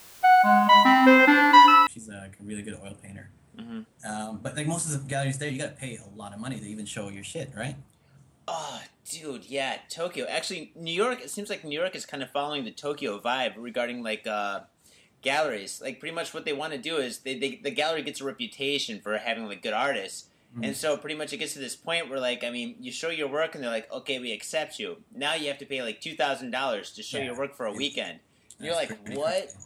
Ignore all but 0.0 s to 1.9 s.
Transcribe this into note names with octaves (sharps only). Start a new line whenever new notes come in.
F#5
G#3
B5
C4
C5
D4
B5
E6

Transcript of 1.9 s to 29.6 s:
She's a really good oil painter. Hmm Um, but like most of the galleries there, you got to pay a lot of money to even show your shit, right? Oh, dude, yeah, Tokyo. Actually, New York. It seems like New York is kind of following the Tokyo vibe regarding like uh, galleries. Like pretty much what they want to do is they, they the gallery gets a reputation for having like good artists. Mhm. And so pretty much it gets to this point where like I mean you show your work and they're like okay we accept you now you have to pay like two thousand dollars to show Yeah. your work for a It's- weekend you're That's like what crazy.